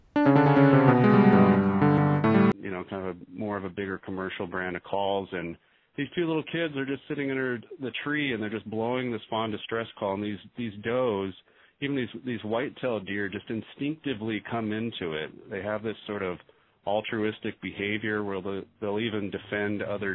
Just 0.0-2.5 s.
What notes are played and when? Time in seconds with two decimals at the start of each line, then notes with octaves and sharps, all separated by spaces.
0.16 D4
0.25 C#3 C#4
0.35 D3 D4
0.46 C#3 C#4
0.56 C#3 C#4
0.73 C3 C4
0.88 B2 B3
1.04 G#3
1.13 G3
1.23 F#3
1.33 G2 G3
1.81 D3
1.98 D3
2.24 A2 A3
2.34 G3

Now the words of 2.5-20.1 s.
you know kind of a more of a bigger commercial brand of calls and these two little kids are just sitting under the tree and they're just blowing this fawn distress call and these these does even these these white-tailed deer just instinctively come into it. They have this sort of altruistic behavior where they'll, they'll even defend other